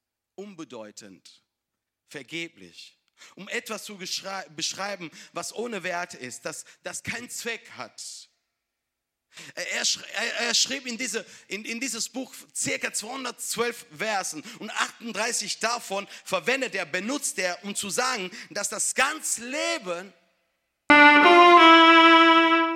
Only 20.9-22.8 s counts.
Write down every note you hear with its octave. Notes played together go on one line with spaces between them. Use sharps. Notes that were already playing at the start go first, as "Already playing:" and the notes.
Already playing: D4
F4
E4